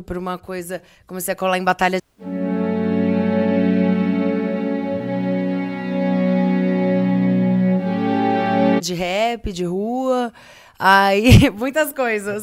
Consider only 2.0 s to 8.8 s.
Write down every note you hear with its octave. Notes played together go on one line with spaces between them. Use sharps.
G2 F#3 A3 C#4
B2 F#3 C#4
A2 F#3 A3 C#4 G4